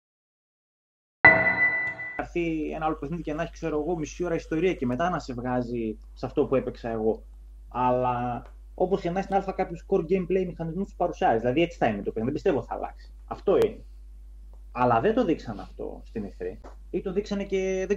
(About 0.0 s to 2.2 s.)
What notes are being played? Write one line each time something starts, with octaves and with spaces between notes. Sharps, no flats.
B6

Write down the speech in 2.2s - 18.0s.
έρθει ένα άλλο παιχνίδι και να έχει, ξέρω εγώ, μισή ώρα ιστορία και μετά να σε βγάζει σε αυτό που έπαιξα εγώ. Αλλά όπως και να έχει στην α, κάποιου core gameplay μηχανισμού του παρουσιάζει. Δηλαδή έτσι θα είναι το παιχνίδι. Δεν πιστεύω θα αλλάξει. Αυτό είναι. Αλλά δεν το δείξαν αυτό στην E3. Ή το δείξανε και δεν